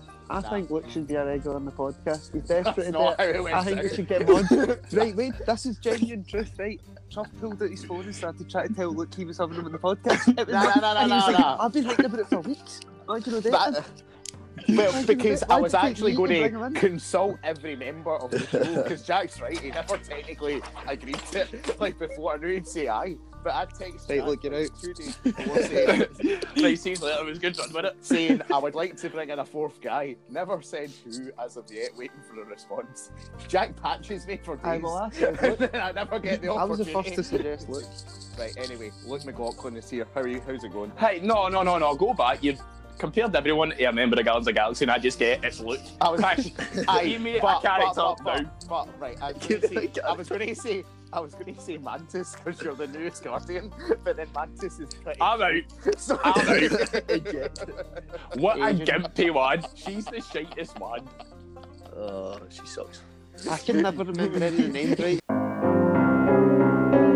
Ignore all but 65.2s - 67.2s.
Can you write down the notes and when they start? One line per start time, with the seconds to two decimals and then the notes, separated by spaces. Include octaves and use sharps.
65.29 G#1
65.62 G2 F3 C4
65.95 C2
66.27 C3 G3 C#4 G#4
66.60 C2
66.93 C3 G3 C#4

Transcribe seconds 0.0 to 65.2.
I Nah. think Luke should be a regular on the podcast. He's desperate That's to not do how it. it went I think we should get him on. right, wait, this is genuine truth, right? Truff pulled out his phone and started trying to tell Luke he was having him on the podcast. It was Nah, like- nah, nah, and he was nah, like, nah. I've been thinking about it for weeks. Why do you know that? But- well, because I was why did you actually going to bring him in? consult every member of the show because Jack's right. He never technically agreed to it. Like before, I knew he'd say aye, but I texted Right, Jack look, you're out. two days before saying, Three seasons later, it was good run with it. saying I would like to bring in a fourth guy. Never said who as of yet. Waiting for a response. Jack patches me for I days. will ask him, I never get the opportunity. I was the first to suggest Luke. Right. Anyway, Luke McLaughlin is here. How are you? How's it going? Hey, no, no, no, no. Go back. You've compared everyone to a member of Guardians of the Galaxy, and I just get it's Luke. I was Aye, Give me a character but, but, now. but, right, I was going to say, I was going to say, I was going to say Mantis because you're the newest Guardian, but then Mantis is pretty. I'm out. So, I'm Eject. What a Asian. gimpy one. She's the shitest one. Oh, she sucks. I can never remember any of the names, right?